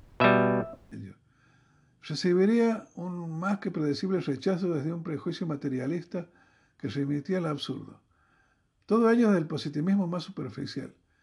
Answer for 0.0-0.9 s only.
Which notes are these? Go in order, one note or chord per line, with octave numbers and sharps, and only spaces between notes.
B2 G3 E5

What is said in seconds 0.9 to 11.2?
ello. Recibiría un más que predecible rechazo desde un prejuicio materialista que remitía al absurdo. Todo ello desde el positivismo más superficial.